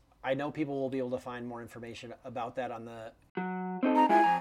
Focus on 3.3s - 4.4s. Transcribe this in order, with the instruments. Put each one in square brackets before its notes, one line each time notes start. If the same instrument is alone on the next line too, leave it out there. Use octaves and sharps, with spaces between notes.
[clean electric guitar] F#3
C4 D#4 A4
[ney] A#5
[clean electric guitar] G#3 E4 F4 [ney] G#5
[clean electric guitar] F2 A#5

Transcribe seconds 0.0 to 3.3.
I know people will be able to find more information about that on the